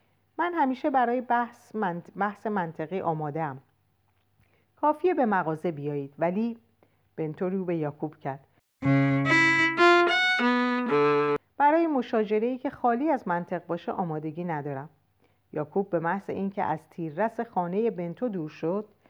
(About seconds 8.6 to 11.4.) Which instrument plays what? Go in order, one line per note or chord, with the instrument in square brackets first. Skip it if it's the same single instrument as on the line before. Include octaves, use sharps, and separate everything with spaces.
[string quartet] C#3
E4
F4
F#5
B3
D3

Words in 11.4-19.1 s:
برای مشاجره که خالی از منطق باشه آمادگی ندارم. یاکوب به محض اینکه از تیررس خانه بنتو دور شد